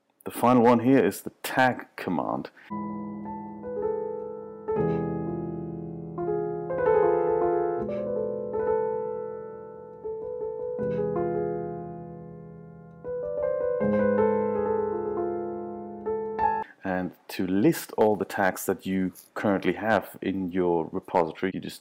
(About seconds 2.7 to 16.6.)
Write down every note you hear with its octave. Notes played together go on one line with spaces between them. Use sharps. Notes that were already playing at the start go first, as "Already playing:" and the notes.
Already playing: G#2 E3 G#3 B5
A5
B4
G#4
A4
A4
E2 C3 E3 G#3 G#4
F4
F4
G#4
C5
B4
A4
G#4
F4
A4
F4
G#4
B2 G#3
D5
C5
B4
A4
A4
B4
A4
A4
B4
A4
B4
E2 C3 G#3 B4
G#4
F4
G#4
B4
D5
D5
C5
B4
G#2 G#3 C5
C5
B4
A4
G#4
A4
G#4
F4
G#4
F4
A4
A5
G#5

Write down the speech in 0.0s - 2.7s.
The final one here is the tag command.